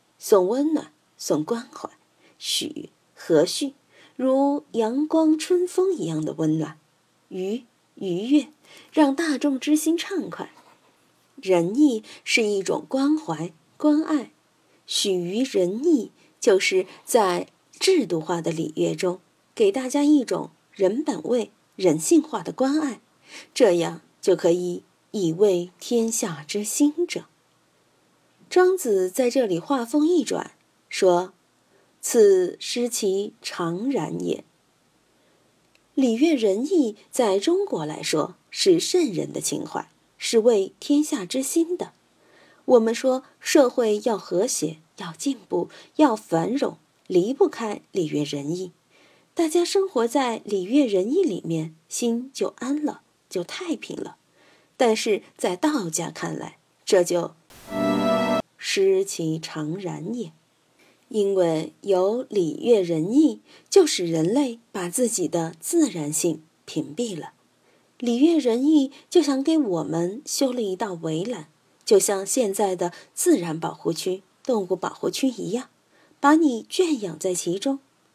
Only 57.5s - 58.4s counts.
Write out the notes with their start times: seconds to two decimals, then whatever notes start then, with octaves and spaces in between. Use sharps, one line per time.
57.71 B2 G3 A#3 D4 E5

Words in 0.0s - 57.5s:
送温暖。送关怀，许和煦，如阳光春风一样的温暖，愉愉悦，让大众之心畅快。仁义是一种关怀关爱，许于仁义，就是在制度化的礼乐中，给大家一种人本位、人性化的关爱，这样就可以以为天下之心者。庄子在这里话锋一转。说：“此失其常然也。礼乐仁义，在中国来说是圣人的情怀，是为天下之心的。我们说社会要和谐，要进步，要繁荣，离不开礼乐仁义。大家生活在礼乐仁义里面，心就安了，就太平了。但是在道家看来，这就